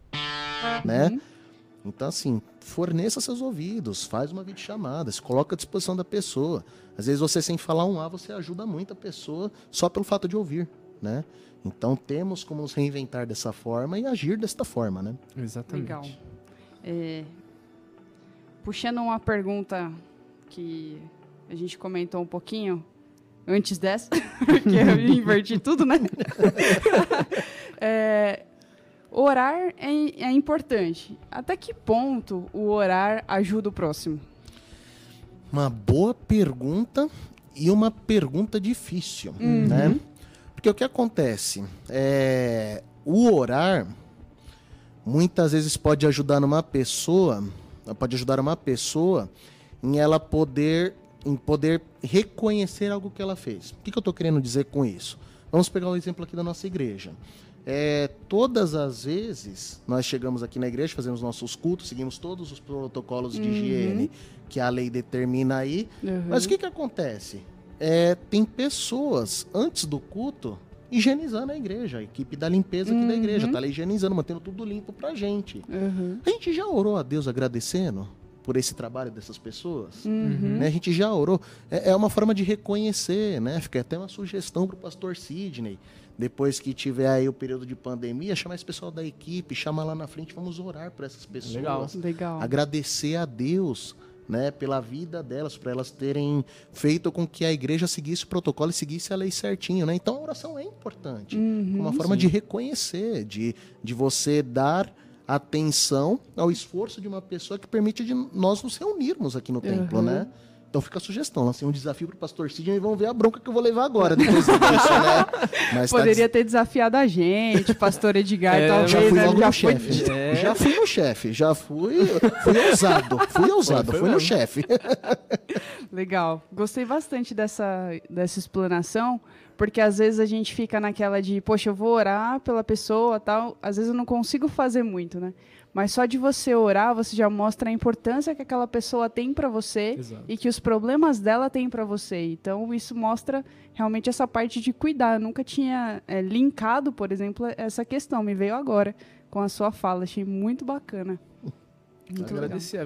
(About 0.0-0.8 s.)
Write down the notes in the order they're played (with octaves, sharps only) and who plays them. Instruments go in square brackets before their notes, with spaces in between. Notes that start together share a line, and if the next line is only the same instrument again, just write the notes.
[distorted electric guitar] D3
[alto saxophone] A#3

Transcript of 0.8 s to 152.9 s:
né? Então, assim, forneça seus ouvidos, faz uma videochamada, se coloca à disposição da pessoa. Às vezes você, sem falar um A, você ajuda muito a pessoa só pelo fato de ouvir, né? Então, temos como nos reinventar dessa forma e agir desta forma, né? Exatamente. Legal. É, puxando uma pergunta que a gente comentou um pouquinho antes dessa, porque eu inverti tudo, né? É, orar é, é importante. Até que ponto o orar ajuda o próximo? Uma boa pergunta e uma pergunta difícil, né? Porque o que acontece? É, o orar muitas vezes pode ajudar uma pessoa, pode ajudar uma pessoa em ela poder, em poder reconhecer algo que ela fez. O que, que eu estou querendo dizer com isso? Vamos pegar o exemplo aqui da nossa igreja. É, todas as vezes nós chegamos aqui na igreja, fazemos nossos cultos, seguimos todos os protocolos de higiene que a lei determina aí. Uhum. Mas o que, que acontece? É, tem pessoas antes do culto higienizando a igreja, a equipe da limpeza aqui da igreja, tá lá higienizando, mantendo tudo limpo pra gente. Uhum. A gente já orou a Deus agradecendo por esse trabalho dessas pessoas? Uhum. Né? A gente já orou. É, é uma forma de reconhecer, né? Fica até uma sugestão pro pastor Sidney. Depois que tiver aí o período de pandemia, chamar esse pessoal da equipe, chamar lá na frente, vamos orar por essas pessoas Legal. Legal. agradecer a Deus né, pela vida delas, para elas terem feito com que a igreja seguisse o protocolo e seguisse a lei certinho. Né? Então a oração é importante. uma forma de reconhecer, de, de você dar atenção ao esforço de uma pessoa que permite de nós nos reunirmos aqui no templo, né? Então fica a sugestão, lancei um desafio pro pastor Sidney e vamos ver a bronca que eu vou levar agora depois disso, né? Mas tá Poderia ter desafiado a gente, pastor Edgar, É, talvez. já fui né? logo Já no foi- chefe. É. Já fui no chefe. Já fui. Fui ousado. Fui ousado. Foi fui no mesmo. chefe. Legal. Gostei bastante dessa, dessa explanação, porque às vezes a gente fica naquela de, poxa, eu vou orar pela pessoa tal. Às vezes eu não consigo fazer muito, né? Mas só de você orar, você já mostra a importância que aquela pessoa tem pra você Exato. e que os problemas dela têm pra você. Então isso mostra realmente essa parte de cuidar. Eu nunca tinha é, linkado, por exemplo, essa questão. Me veio agora com a sua fala. Achei muito bacana. Muito legal. Agradecer a